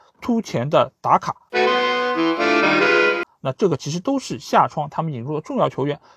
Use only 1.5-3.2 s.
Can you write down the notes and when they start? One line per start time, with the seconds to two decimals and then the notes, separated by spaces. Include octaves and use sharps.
1.55 A3 F#4 B4
1.67 B3 C6
2.16 E3
2.39 A3 D4 F4
2.62 D#3 G3 D#4
2.80 G#3 F4 B4